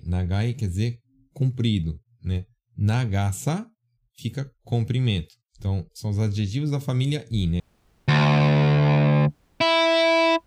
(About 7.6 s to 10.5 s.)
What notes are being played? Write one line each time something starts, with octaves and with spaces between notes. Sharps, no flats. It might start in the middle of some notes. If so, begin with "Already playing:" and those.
D2
E4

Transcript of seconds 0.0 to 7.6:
Nagai quer dizer comprido, né? Nagasa fica comprimento. Então, são os adjetivos da família i, né?